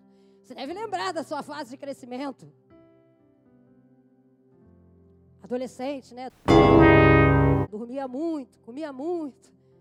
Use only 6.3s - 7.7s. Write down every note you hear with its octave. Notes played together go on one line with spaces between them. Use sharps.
G1 D2 G2 C3 E4 G#4 F5
C#2 D#4